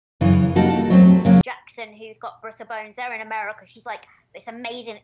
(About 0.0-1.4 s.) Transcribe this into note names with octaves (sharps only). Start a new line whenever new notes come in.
F#2 C#3 E3
G3 A#3 D#4 F#4 A4
F#3 A3 C4
C#3 F#3 A#3